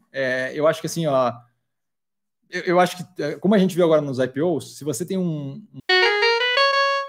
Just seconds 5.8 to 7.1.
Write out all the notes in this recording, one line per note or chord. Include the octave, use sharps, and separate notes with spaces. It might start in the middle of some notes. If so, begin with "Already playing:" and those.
F#4
A#4
G#4
A#4
B4
C#5
C#5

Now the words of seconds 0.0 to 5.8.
É, eu acho que assim, ó, eu, eu, acho que, é, como a gente viu agora nos IPOs, se você tem um,